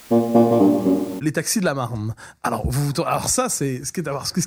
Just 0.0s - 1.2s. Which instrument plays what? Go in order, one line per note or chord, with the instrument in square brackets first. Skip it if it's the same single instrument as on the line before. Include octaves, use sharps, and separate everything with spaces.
[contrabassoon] A#2
A#2
A#2
G2
F#2